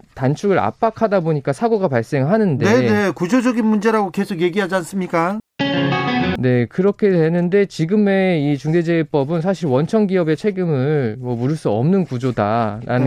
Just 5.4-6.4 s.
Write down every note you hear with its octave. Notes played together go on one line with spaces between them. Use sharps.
C#4
C#3 F3
F#4 G#4
B3
F2 F#3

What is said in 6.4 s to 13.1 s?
네, 그렇게 되는데 지금의 이 중대재해법은 사실 원청 기업의 책임을 뭐 물을 수 없는 구조다라는